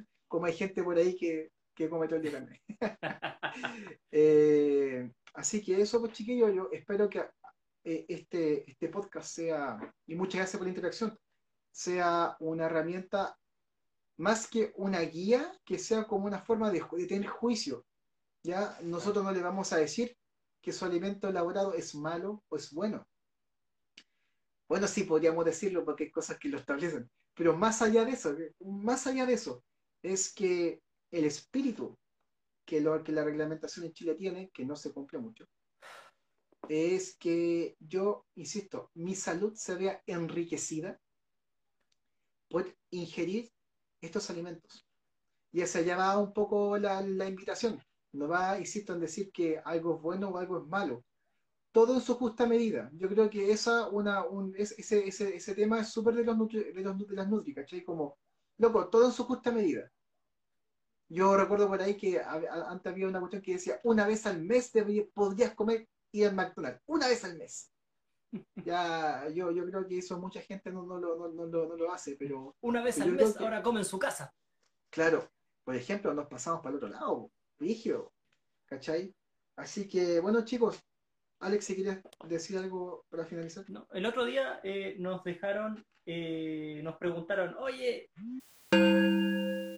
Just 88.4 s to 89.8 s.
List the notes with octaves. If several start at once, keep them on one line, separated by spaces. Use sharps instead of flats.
G3 E4 C5 G#6 F7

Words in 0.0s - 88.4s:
Como hay gente por ahí que, que come todo el día carne. Eh, así que eso, pues chiquillos, yo espero que eh, este, este podcast sea, y muchas gracias por la interacción, sea una herramienta más que una guía, que sea como una forma de tener juicio. Ya nosotros no le vamos a decir que su alimento elaborado es malo o es bueno. Bueno, sí, podríamos decirlo porque hay cosas que lo establecen, pero más allá de eso, más allá de eso, es que el espíritu que, lo, que la reglamentación en Chile tiene, que no se cumple mucho, es que yo, insisto, mi salud se vea enriquecida por ingerir estos alimentos. Y hacia allá va un poco la, la invitación. No va, insisto, en decir que algo es bueno o algo es malo. Todo en su justa medida. Yo creo que esa, una, un, es- ese, ese, ese tema es súper de, los nutri- de, los, de las Nutri, ¿cachai? Como, loco, todo en su justa medida. Yo recuerdo por ahí que a- a- antes había una cuestión que decía, una vez al mes debería- podrías comer ir al McDonald's. Una vez al mes. Ya, yo, yo creo que eso mucha gente no, no, lo, no, no lo- no lo hace, pero Una vez al mes, que- ahora come en su casa. claro, por ejemplo, nos pasamos para el otro lado, rígido, ¿cachai? Así que, bueno, chicos, Alex, si quieres decir algo para finalizar. No, el otro día eh, nos dejaron, eh, nos preguntaron, oye,